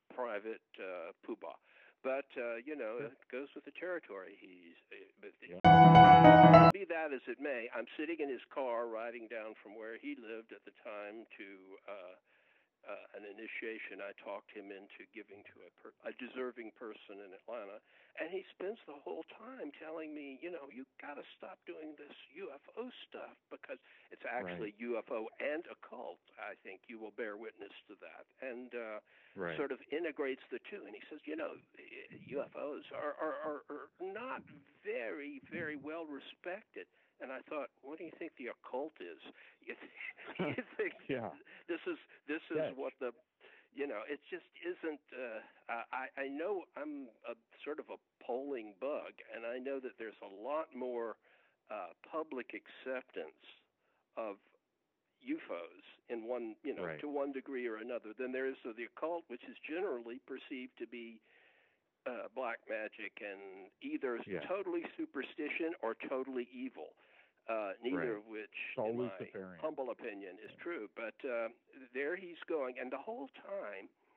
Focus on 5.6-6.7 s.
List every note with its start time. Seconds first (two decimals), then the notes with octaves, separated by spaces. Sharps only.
5.65 E3 F#5
5.84 E3
5.95 F#5
6.04 E3
6.24 D#4 F#5
6.43 E3
6.54 E5